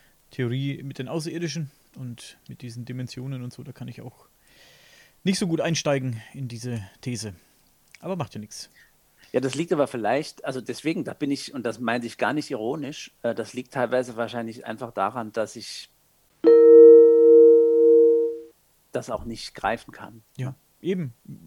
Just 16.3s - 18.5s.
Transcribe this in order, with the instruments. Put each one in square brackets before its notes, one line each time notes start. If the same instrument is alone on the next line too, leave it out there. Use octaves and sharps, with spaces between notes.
[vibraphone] E4 A#4